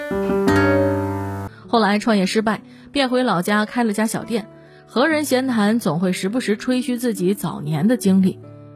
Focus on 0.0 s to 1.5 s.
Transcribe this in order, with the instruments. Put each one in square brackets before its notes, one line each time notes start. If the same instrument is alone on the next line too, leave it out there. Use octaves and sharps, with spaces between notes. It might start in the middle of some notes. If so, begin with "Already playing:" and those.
Already playing: [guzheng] D4
[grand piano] G3
G3
[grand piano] G2 [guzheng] D#4
[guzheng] C#4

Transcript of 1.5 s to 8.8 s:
后来创业失败，便回老家开了家小店。和人闲谈，总会时不时吹嘘自己早年的经历。